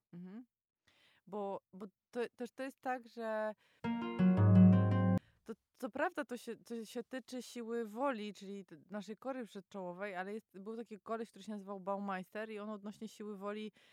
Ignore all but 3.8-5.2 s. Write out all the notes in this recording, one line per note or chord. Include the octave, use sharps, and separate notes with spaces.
A#3
F4
F#3
G#2
F#3
C4
C4